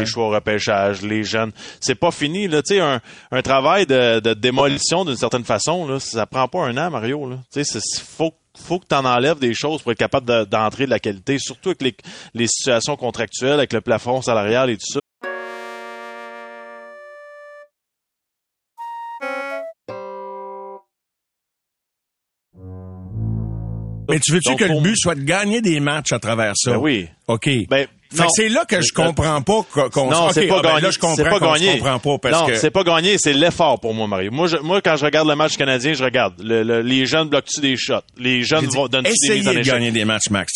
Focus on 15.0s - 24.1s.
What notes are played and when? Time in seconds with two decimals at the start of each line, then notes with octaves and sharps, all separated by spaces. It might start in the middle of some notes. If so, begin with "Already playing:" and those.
15.23 A#3 F#4 C#5 D5
18.78 A#5
19.21 C4 C#4
19.50 E5
19.88 G3 C5
22.56 F#2
23.12 A1